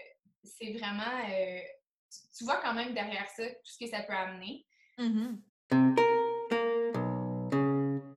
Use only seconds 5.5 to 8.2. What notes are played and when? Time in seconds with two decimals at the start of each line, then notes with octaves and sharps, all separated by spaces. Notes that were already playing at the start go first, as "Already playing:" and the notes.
5.72 C3
5.97 A#4
6.52 A#3
6.94 B1
7.52 C#3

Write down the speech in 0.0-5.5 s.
c'est vraiment. Euh, tu, vois quand même derrière ça tout ce que ça peut amener. Mm-hmm.